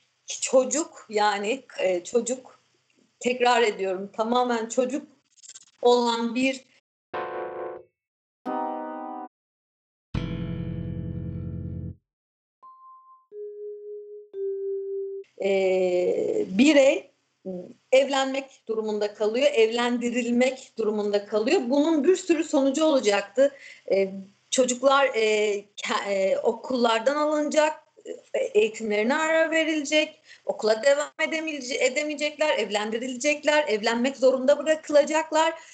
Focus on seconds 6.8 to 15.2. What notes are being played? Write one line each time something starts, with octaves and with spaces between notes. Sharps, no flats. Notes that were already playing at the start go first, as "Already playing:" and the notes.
F4 F#4 A4 B4 C5 D5
B3 C4 D#4 G4
F1 G#2 E3
C6
G#4
G4